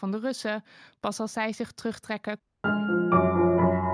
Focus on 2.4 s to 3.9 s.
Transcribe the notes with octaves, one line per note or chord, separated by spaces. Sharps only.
G#3 F6
F3
F#2 D6
F3
F#2 B5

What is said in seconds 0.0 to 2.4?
van de Russen. Pas als zij zich terugtrekken,